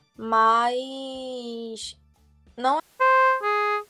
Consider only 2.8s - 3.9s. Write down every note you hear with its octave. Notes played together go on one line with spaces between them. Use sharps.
C5
G#4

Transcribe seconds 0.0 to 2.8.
Mas não